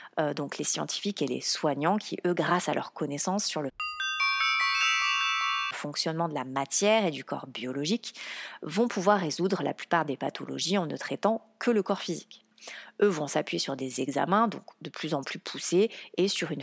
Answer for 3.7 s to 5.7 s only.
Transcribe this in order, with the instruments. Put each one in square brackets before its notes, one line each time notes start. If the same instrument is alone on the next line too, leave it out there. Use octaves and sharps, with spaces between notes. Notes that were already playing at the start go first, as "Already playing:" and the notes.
[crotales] D#6
G6
C#6 D7
E6 G6 C#7
C#6 B6
E7
E6 G6 F7
D6
G6
C#6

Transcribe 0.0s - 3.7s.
euh, donc les scientifiques et les soignants qui, eux, grâce à leurs connaissances sur le